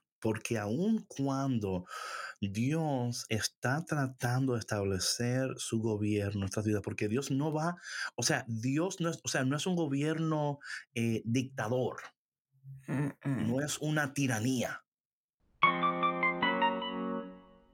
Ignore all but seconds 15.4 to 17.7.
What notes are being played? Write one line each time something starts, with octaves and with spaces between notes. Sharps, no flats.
F3 G#3 C4 C#6
D6
D6
C6
F#3 A#3 C#4 B5
A#5
B5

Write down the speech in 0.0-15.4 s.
porque aun cuando Dios está tratando de establecer su gobierno en nuestras vidas, porque Dios no va, o sea, Dios no es, o sea, no es un gobierno eh, dictador, no es una tiranía.